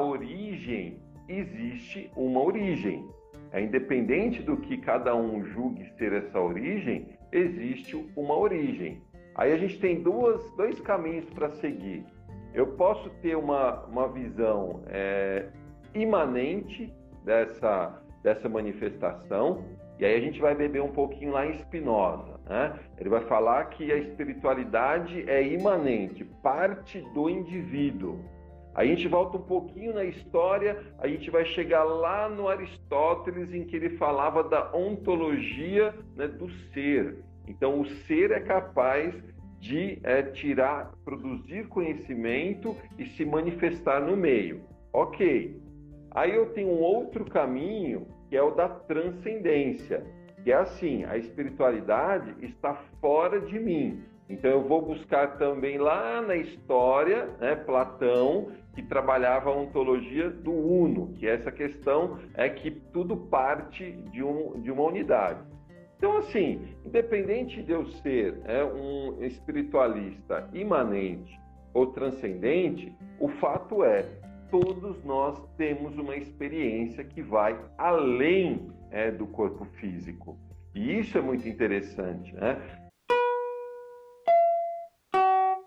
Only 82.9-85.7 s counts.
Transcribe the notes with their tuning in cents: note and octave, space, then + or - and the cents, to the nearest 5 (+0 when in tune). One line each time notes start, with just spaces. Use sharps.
B4 -25
F5 -45
F#4 +40